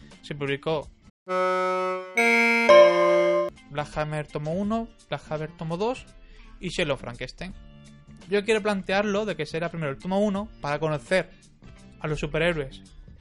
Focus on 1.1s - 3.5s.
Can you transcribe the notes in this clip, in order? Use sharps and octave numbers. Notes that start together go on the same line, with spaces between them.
F#3
A#3 C#7
F3 D5 C6